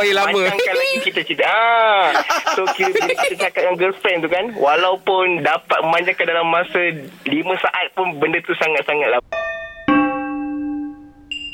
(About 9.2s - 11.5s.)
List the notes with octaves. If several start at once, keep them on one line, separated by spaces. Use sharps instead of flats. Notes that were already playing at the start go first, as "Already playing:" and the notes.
E5
D4
F7